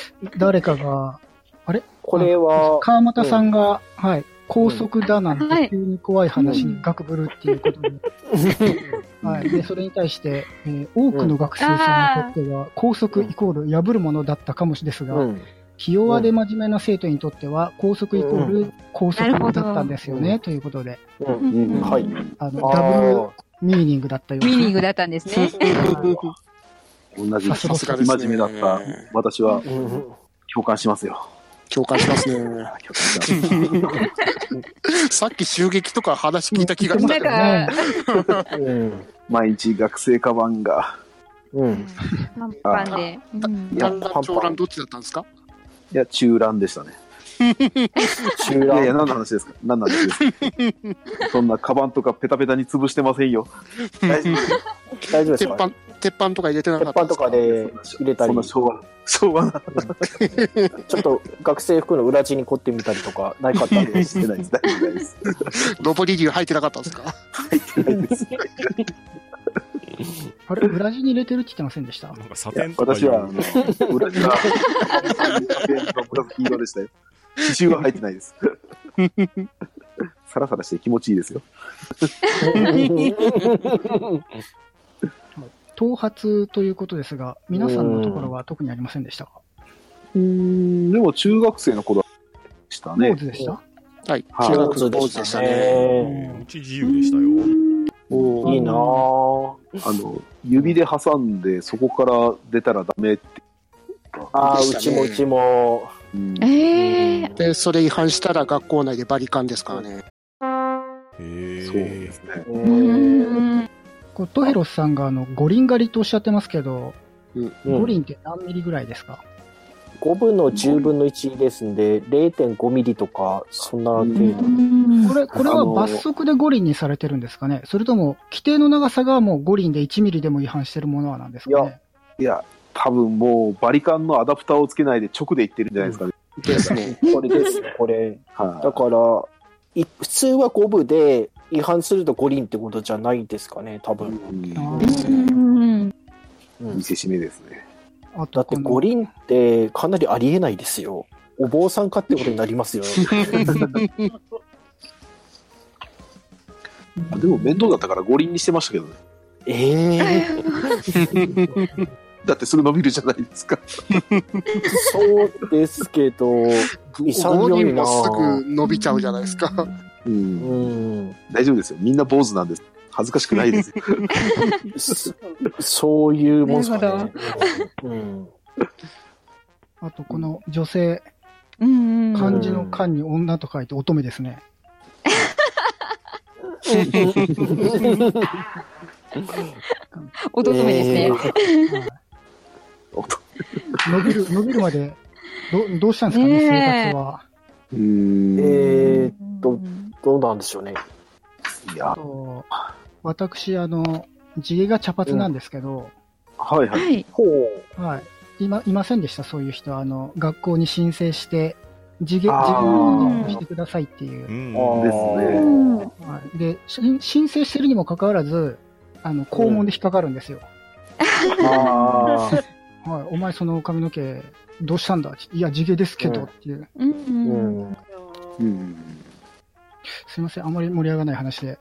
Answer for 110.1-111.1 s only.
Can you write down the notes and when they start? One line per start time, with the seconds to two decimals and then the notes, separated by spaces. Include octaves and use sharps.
110.42 C4